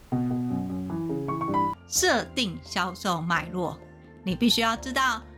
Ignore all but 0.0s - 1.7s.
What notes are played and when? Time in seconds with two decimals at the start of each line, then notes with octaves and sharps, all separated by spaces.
0.12 B2
0.30 B2
0.50 F#2
0.69 F#2
0.90 E3
1.09 C#3
1.28 E3 C#6
1.41 C#6
1.48 G2
1.54 B5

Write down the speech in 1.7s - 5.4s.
设定销售脉络，你必须要知道